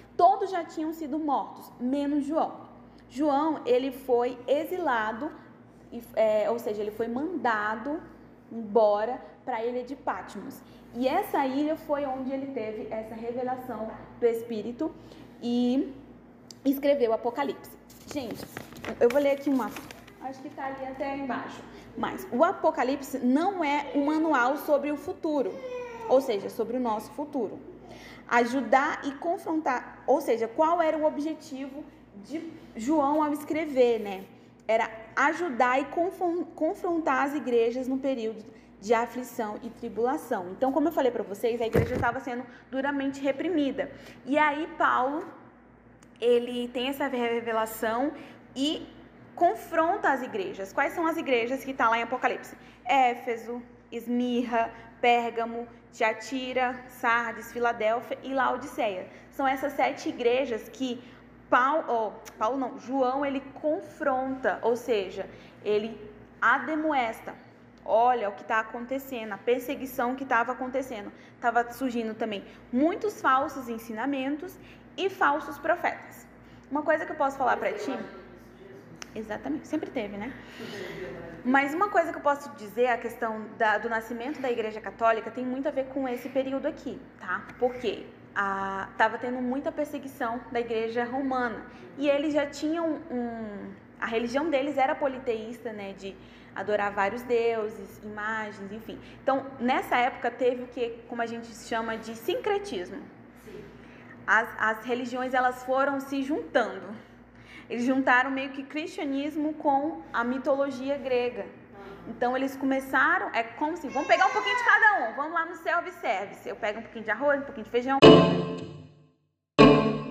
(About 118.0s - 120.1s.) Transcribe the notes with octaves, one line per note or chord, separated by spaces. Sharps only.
D3 F3 C4 E4
D3 A3 C4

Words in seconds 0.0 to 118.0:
Todos já tinham sido mortos, menos João. João, ele foi exilado, é, ou seja, ele foi mandado embora para a ilha de Patmos. E essa ilha foi onde ele teve essa revelação do Espírito e escreveu o Apocalipse. Gente, eu vou ler aqui uma. Acho que está ali até embaixo. Mas o Apocalipse não é um manual sobre o futuro, ou seja, sobre o nosso futuro. Ajudar e confrontar, ou seja, qual era o objetivo de João ao escrever, né? Era ajudar e confron- confrontar as igrejas no período de aflição e tribulação. Então, como eu falei para vocês, a igreja estava sendo duramente reprimida. E aí Paulo ele tem essa revelação e confronta as igrejas. Quais são as igrejas que está lá em Apocalipse? Éfeso, Esmirra, Pérgamo, Tiatira, Sardes, Filadélfia e Laodiceia. São essas sete igrejas que Paulo, oh, Paulo não, João ele confronta, ou seja, ele ademoesta. Olha o que está acontecendo, a perseguição que estava acontecendo. Estava surgindo também muitos falsos ensinamentos e falsos profetas. Uma coisa que eu posso falar para ti. Exatamente, sempre teve, né? Mas uma coisa que eu posso dizer, a questão da, do nascimento da Igreja Católica tem muito a ver com esse período aqui, tá? Porque estava tendo muita perseguição da Igreja Romana e eles já tinham um, a religião deles era politeísta, né? De adorar vários deuses, imagens, enfim. Então, nessa época teve o que, como a gente chama de sincretismo. Sim. As, as religiões elas foram se juntando. Eles juntaram meio que cristianismo com a mitologia grega. Então eles começaram, é como se, vamos pegar um pouquinho de cada um, vamos lá no self-service. Eu pego um pouquinho de arroz, um pouquinho de feijão,